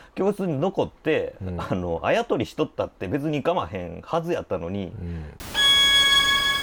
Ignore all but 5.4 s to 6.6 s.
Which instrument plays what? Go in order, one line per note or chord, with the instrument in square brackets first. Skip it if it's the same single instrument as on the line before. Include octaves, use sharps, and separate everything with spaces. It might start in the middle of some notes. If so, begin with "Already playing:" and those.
[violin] C#6 G#6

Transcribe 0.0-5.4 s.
教室に残って、うん。あのあやとりしとったって別に構わへんはずやったのに、うん。